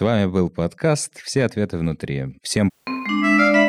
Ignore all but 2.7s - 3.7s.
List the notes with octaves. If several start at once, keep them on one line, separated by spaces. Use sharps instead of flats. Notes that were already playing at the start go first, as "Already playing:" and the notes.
C4
G#3 D4
E5
D5 F5
E5 B5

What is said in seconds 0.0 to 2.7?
вами был подкаст «Все ответы внутри». Всем